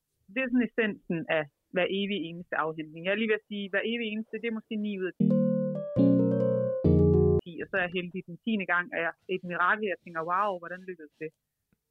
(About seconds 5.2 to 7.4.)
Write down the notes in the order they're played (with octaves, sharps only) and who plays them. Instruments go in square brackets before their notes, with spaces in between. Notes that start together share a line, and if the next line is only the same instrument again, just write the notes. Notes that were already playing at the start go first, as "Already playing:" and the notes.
Already playing: [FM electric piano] D#3 G3 A#3
[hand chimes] C5
D5
[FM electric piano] B2 F#3 A3 C#4 [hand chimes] C5
[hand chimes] A#4
C#5
C5
[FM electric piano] F2 D3 F3 A#3 D#4 [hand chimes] G#4
[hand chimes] G#4
F#4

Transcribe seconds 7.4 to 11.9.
10, og så er jeg heldig den 10. gang, er jeg et mirakel, jeg tænker, wow, hvordan lykkedes det?